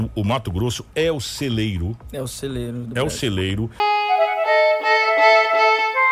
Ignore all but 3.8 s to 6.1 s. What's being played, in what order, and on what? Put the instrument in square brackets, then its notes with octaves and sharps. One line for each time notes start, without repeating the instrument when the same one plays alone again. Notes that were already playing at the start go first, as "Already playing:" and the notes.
Already playing: [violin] G#4
[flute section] F#5
E5
F#5
E5
[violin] A4 [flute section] D#5
[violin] A4 [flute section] D#5
[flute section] E5
[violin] A4
A4
[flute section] C5